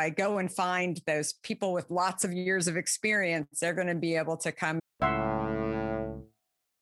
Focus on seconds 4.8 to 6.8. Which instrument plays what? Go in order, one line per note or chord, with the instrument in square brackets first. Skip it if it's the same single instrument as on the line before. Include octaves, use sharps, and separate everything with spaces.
[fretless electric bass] C#2 [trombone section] A2 [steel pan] E5 F#5 C6